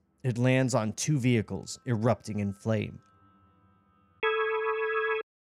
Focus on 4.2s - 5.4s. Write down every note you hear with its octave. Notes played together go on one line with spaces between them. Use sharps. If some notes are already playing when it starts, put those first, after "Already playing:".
A4 B5 C#6 D#6 E6 G#6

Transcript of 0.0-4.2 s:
It lands on two vehicles, erupting in flame.